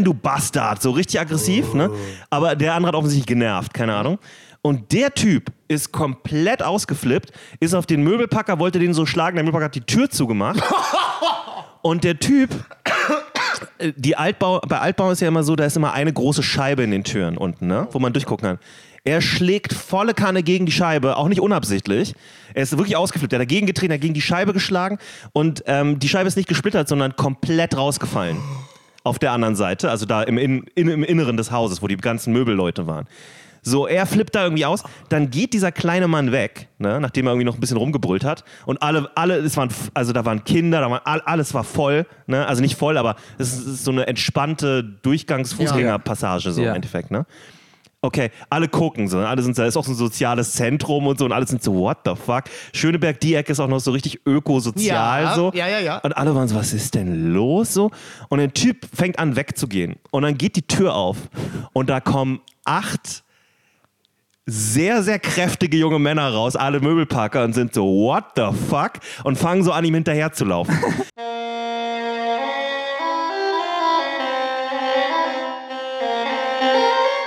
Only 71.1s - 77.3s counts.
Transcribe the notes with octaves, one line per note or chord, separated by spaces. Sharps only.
A#3
C#4
E4
G4
E4
F4
E4
C#4
C4
C#4
C4
C#4
E4
C4
C4
A#3
C#4
C4
C4
A#4
C5
C#5